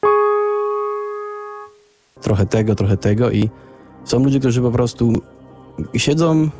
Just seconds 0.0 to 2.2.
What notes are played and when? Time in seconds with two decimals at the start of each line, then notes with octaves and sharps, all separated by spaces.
0.03 G#4 C#6 D#6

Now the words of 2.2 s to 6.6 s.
trochę tego, trochę tego i są ludzie, którzy po prostu siedzą